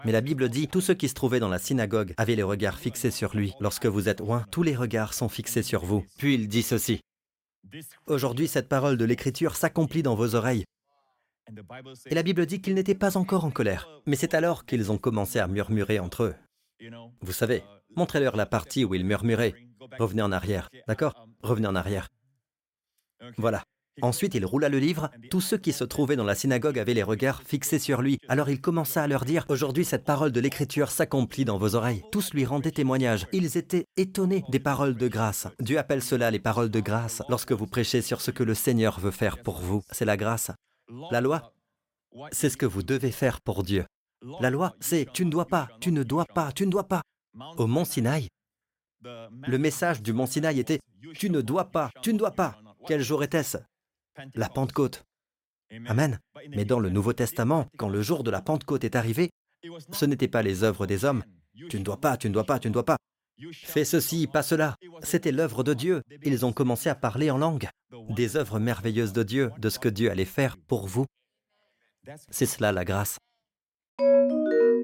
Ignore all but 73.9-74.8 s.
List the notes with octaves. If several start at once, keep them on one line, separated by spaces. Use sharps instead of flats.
B3 C#5
B3
D#4 D#5
F#4
A#4
B3